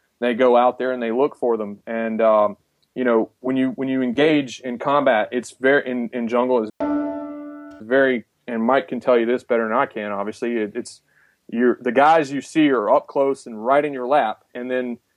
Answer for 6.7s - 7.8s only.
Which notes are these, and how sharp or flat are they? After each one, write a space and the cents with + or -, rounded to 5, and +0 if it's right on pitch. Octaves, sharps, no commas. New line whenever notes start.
D4 +0 E5 +15